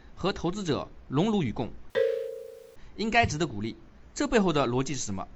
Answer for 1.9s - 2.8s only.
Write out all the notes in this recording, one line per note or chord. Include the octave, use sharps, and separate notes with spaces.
A4 A#4 C5 C#5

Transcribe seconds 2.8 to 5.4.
应该值得鼓励。这背后的逻辑是什么？